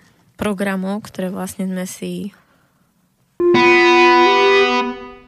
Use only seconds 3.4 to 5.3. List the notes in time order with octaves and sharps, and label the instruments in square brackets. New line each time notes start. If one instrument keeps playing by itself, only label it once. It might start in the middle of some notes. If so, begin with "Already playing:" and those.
Already playing: [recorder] F4
[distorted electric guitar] B3
[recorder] G4